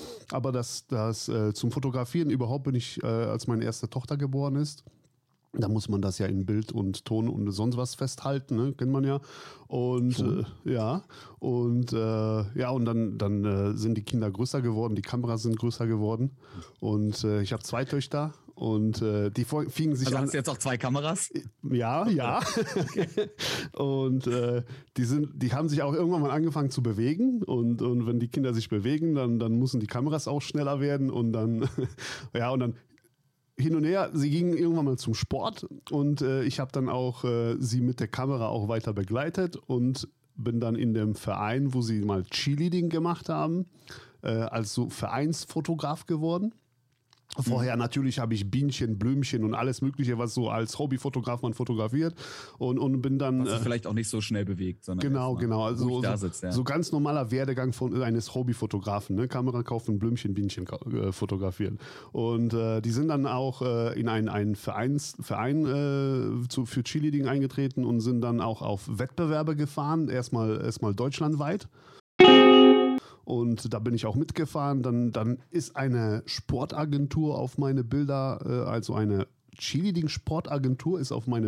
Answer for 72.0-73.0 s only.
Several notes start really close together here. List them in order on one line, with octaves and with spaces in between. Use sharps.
F#4 G#4 C4